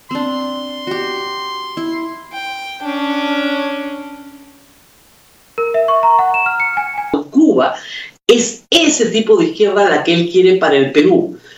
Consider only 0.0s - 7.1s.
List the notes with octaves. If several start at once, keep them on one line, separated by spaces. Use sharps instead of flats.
C4 D4 C6
F#4 G4
E4
G5
C#4 D4
A#4
E5
C#6
A#5
F#5
E7
F6
C#7
G#5
G#5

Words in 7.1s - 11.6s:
en Cuba, es ese tipo de izquierda la que él quiere para el Perú.